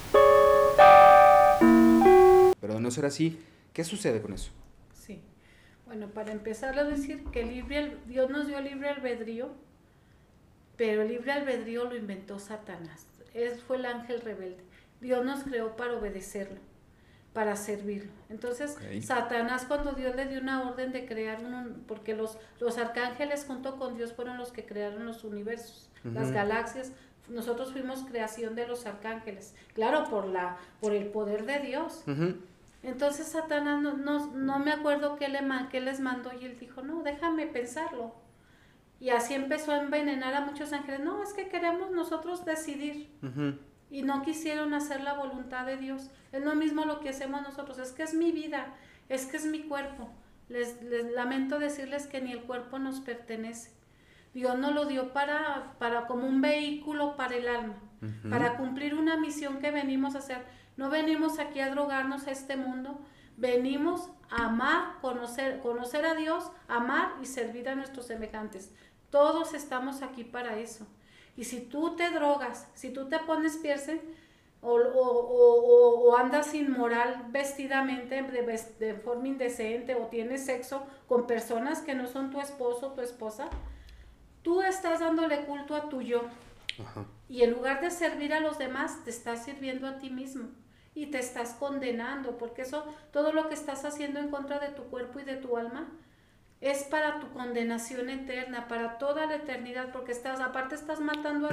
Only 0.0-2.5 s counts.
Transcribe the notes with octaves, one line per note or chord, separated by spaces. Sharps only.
G#4 C#5 D5 C#6
D5 F#5 G5 D6 D#6 G6
A#3 E4
F#4 G5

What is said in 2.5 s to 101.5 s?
Pero de no ser así, ¿qué sucede con eso? Sí. Bueno, para empezar a decir que libre, Dios nos dio libre albedrío pero el libre albedrío lo inventó Satanás. Él fue el ángel rebelde. Dios nos creó para obedecerlo, para servirlo. Entonces, Satanás cuando Dios le dio una orden de crear un, porque los, los arcángeles junto con Dios fueron los que crearon los universos, las galaxias, nosotros fuimos creación de los arcángeles, claro, por, la, por el poder de Dios. Entonces Satanás no, no, me acuerdo qué, le, qué les mandó y él dijo, no, déjame pensarlo. Y así empezó a envenenar a muchos ángeles. No, es que queremos nosotros decidir. Y no quisieron hacer la voluntad de Dios. Es lo mismo lo que hacemos nosotros. Es que es mi vida, es que es mi cuerpo. Les, lamento decirles que ni el cuerpo nos pertenece. Dios nos lo dio para, para como un vehículo para el alma, para cumplir una misión que venimos a hacer. No venimos aquí a drogarnos a este mundo, venimos a amar, conocer, conocer a Dios, amar y servir a nuestros semejantes. Todos estamos aquí para eso. Y si tú te drogas, si tú te pones piercing o, o, andas inmoral vestidamente, de, forma indecente, o tienes sexo con personas que no son tu esposo o tu esposa, tú estás dándole culto a tu yo. Y en lugar de servir a los demás, te estás sirviendo a ti mismo y te estás condenando, porque eso, todo lo que estás haciendo en contra de tu cuerpo y de tu alma, es para tu condenación eterna, para toda la eternidad, porque estás, aparte estás matando a